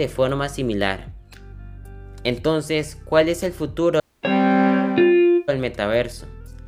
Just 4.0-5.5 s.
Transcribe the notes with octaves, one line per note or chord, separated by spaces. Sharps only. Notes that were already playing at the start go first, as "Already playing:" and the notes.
G3 C4 C#5
F4